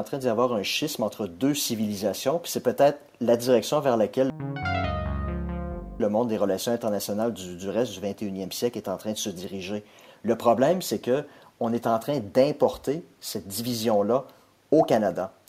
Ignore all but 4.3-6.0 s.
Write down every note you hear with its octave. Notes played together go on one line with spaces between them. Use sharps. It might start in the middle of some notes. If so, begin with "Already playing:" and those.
Already playing: D#3
C#3
F#5
F#2 F5
E5
C#2 D#5
C#2
F3
F3
G1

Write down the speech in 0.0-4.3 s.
train d'y avoir un schisme entre deux civilisations, puis c'est peut-être la direction vers laquelle